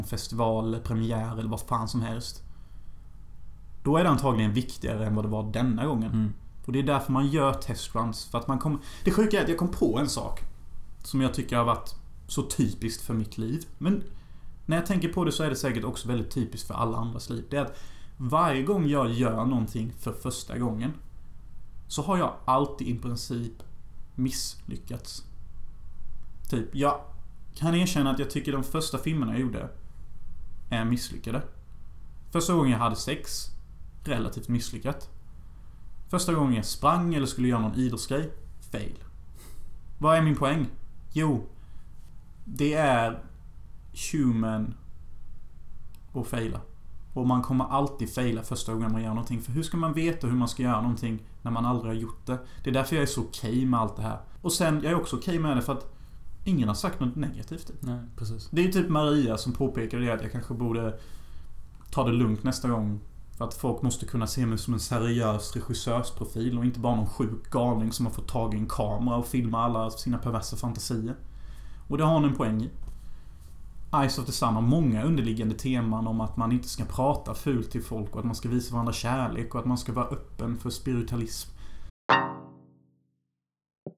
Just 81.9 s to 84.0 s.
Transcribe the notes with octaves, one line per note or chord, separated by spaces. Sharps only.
F#2 C3 D#3 A5 A#5